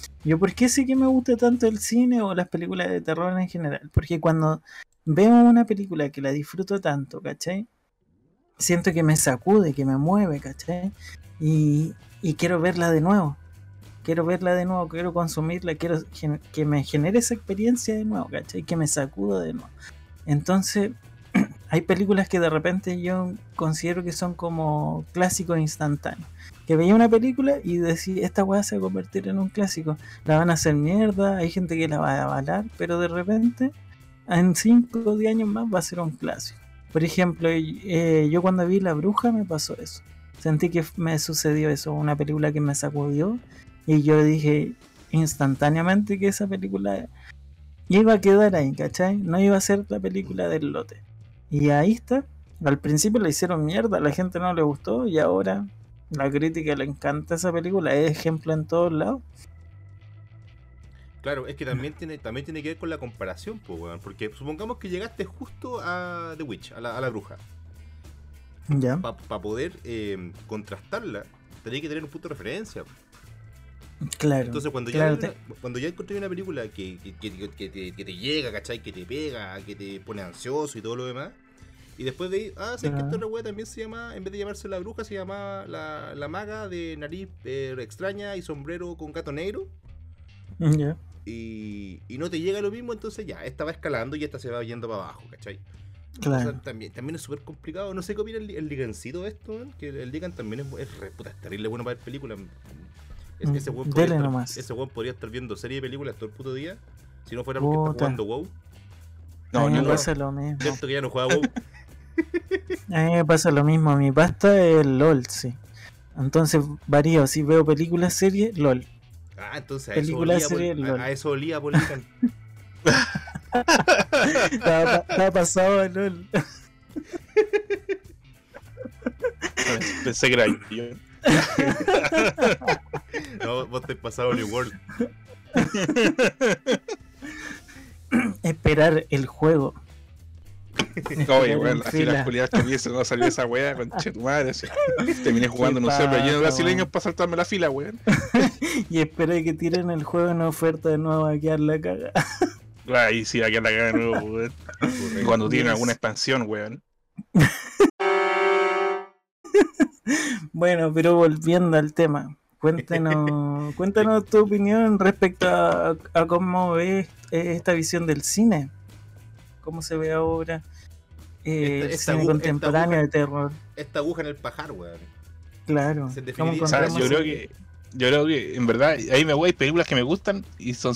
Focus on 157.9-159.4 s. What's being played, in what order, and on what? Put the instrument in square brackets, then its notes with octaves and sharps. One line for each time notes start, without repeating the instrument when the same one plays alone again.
[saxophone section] F#3 G3 F4 G4